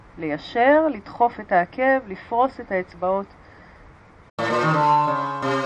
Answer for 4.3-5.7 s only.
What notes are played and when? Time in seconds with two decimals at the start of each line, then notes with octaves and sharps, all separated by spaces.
4.39 A2
4.50 A#2
4.63 D#3
4.74 D3
5.07 C#3
5.42 C3